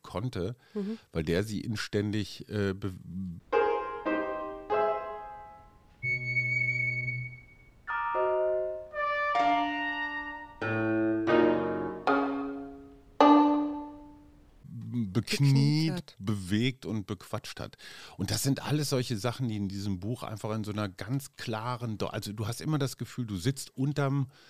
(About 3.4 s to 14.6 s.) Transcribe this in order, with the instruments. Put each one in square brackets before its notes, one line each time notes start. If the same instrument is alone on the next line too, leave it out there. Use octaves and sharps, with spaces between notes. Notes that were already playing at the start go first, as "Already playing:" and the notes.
[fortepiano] G#4 A#4 C5
D#4 G4 C5
G#4 C5 E5
[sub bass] B2 [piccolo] C#7
[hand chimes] A#5 D6 D#6 F6 F#6 A6
F#4 C5 D#5
[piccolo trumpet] D5
[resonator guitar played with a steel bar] D4 F5 [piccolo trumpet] A#5
[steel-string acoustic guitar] A2
[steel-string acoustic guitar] F#2 C#3 [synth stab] A#2 D#4
[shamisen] C#3
D4